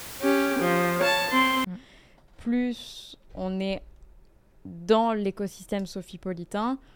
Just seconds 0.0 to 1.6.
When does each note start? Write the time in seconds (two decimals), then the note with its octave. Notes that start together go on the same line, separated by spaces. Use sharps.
0.22 C#4 G4
0.59 F3
0.99 C#5 A5
1.31 C4 C6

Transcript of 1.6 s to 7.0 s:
Mm. Plus on est dans l'écosystème sophipolitain,